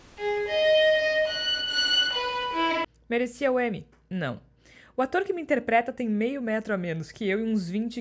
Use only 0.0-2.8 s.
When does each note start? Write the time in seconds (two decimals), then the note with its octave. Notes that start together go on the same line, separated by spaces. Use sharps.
0.18 G#4
0.48 D#5
0.98 D#5
1.28 F#6
1.68 F#6
2.13 B4
2.53 E4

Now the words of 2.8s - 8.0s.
Merecia o M? Não. O ator que me interpreta tem meio metro a menos que eu e uns 20